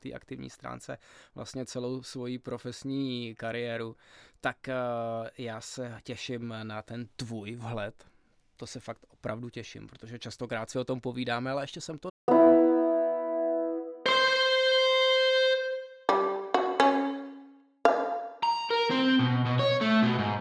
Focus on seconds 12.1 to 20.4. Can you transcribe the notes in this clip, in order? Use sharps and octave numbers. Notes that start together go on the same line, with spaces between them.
B3 E4
C5 C6
G3
F#4
C#4
F5
A#5
A#4
C4
B2
B2
C#5
A3
B2
G#2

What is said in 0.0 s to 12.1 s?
té aktivní stránce vlastně celou svoji profesní kariéru, tak uh, já se těším na ten tvůj vhled to se fakt opravdu těším, protože častokrát si o tom povídáme, ale ještě jsem to